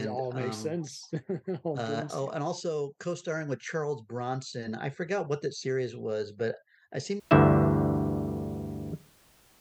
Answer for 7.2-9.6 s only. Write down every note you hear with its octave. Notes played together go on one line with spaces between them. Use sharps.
D2 G2 D3 E3 E5